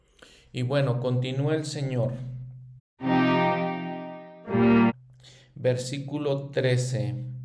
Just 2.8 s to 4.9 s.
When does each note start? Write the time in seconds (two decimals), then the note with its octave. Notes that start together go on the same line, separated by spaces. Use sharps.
3.01 C3 F3 D#4 G4
4.48 A#2 G3 A#3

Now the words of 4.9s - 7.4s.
Versículo 13,